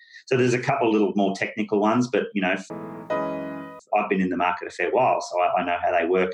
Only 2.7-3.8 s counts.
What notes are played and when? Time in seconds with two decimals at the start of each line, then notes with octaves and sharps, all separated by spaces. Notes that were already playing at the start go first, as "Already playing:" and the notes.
Already playing: B1 A2 E3 G#3 D#4
3.10 F#2 E3 G#3 C#4 B4 D#5